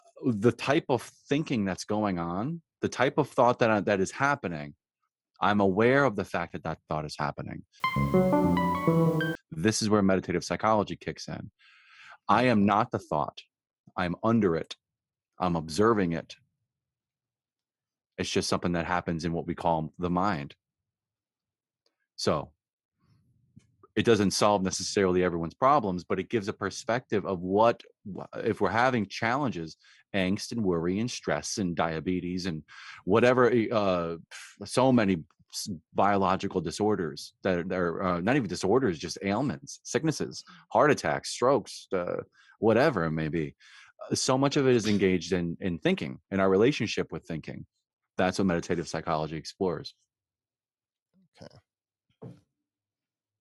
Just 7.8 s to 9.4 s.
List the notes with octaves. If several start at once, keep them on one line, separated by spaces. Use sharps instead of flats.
C6
C#2
F#3
D4
F2
B5
C#6
E3
D#3
G6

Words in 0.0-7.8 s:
the type of thinking that's going on, the type of thought that, uh, that is happening, I'm aware of the fact that that thought is happening.